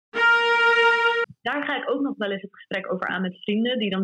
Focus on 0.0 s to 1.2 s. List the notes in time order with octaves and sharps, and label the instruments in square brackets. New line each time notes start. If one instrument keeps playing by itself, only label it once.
[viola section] A#4